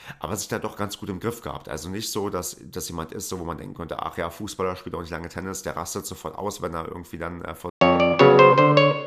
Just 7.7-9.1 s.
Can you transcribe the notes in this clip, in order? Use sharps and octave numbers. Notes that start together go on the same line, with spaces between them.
F2 C#5
D5
C#3 F#3 B3 C#5
C5
D3 C5
C#5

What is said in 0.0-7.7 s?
aber sich da doch ganz gut im Griff gehabt. Also nicht so, dass, dass jemand ist, so wo man denken könnte, ach ja, Fußballer spielt auch nicht lange Tennis, der rastet sofort aus, wenn er irgendwie dann äh, vor